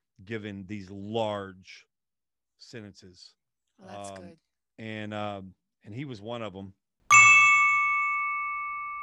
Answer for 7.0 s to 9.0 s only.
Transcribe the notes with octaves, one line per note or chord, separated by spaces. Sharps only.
D6 C#7 E7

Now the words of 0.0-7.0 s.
given these large sentences. Well, that's Um, good. And um and he was one of them.